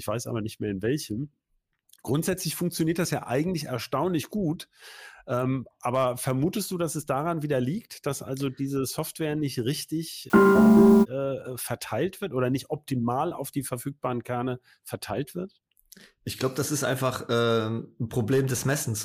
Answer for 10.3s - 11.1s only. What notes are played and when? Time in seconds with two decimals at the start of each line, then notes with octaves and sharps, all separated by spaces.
10.33 G3 C6 F6
10.55 D2
10.77 G3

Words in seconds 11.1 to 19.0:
äh, verteilt wird oder nicht optimal auf die verfügbaren Kerne verteilt wird? Ich glaube, das ist einfach äh, ein Problem des Messens.